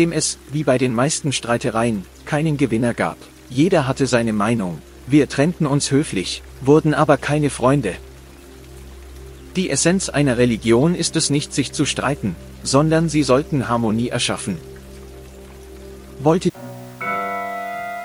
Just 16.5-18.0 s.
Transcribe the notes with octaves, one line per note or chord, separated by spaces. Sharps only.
B1
G2 B4 E5 F5 D#6 E6 F#6 C#7